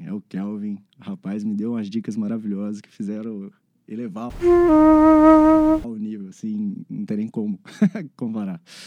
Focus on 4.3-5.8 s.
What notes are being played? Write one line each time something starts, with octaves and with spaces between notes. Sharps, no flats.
F4
D#4